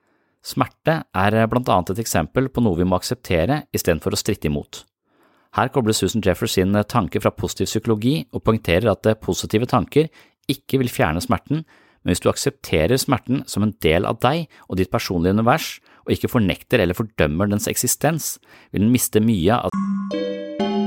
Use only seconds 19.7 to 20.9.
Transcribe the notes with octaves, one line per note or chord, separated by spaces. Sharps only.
G3 C6 C#6
D#4 B4 D5
G#3 G4 D5 F5 G#5 G7